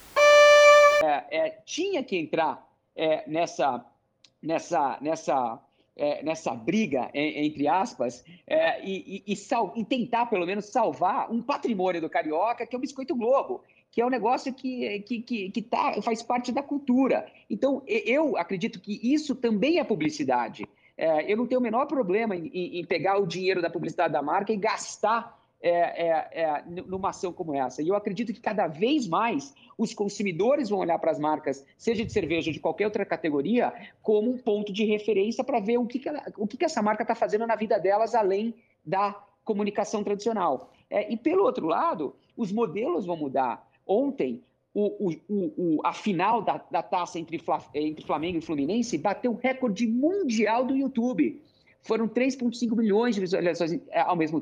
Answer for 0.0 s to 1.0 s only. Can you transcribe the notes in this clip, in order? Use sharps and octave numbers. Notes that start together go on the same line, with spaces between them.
D5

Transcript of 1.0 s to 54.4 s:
é, tinha que entrar é, nessa, nessa, nessa é, nessa briga, entre aspas, é, e, e, e, e, tentar, pelo menos, salvar um patrimônio do Carioca, que é o Biscoito Globo, que é um negócio que, que, que, que tá, faz parte da cultura. Então, eu acredito que isso também é publicidade. É, eu não tenho o menor problema em, em, pegar o dinheiro da publicidade da marca e gastar é, é, é, numa ação como essa. E eu acredito que cada vez mais os consumidores vão olhar para as marcas, seja de cerveja ou de qualquer outra categoria, como um ponto de referência para ver o que, que, ela, o que, que essa marca está fazendo na vida delas, além da comunicação tradicional. É, e pelo outro lado, os modelos vão mudar. Ontem, o, o, o, a final da, da taça entre, Fla, entre Flamengo e Fluminense bateu o recorde mundial do YouTube foram 3,5 milhões de visualizações é, ao mesmo